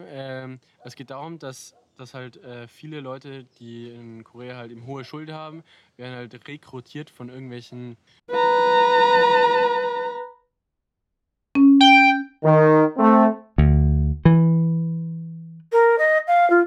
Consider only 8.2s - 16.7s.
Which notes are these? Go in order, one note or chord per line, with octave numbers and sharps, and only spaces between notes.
B4 A#5
C#4
G5
D#3
A3 C4
D2
E3
A#4
D#5
F5
F4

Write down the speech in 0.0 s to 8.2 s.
Ähm, es geht darum, dass, dass halt äh, viele Leute, die in Korea halt eben hohe Schulden haben, werden halt rekrutiert von irgendwelchen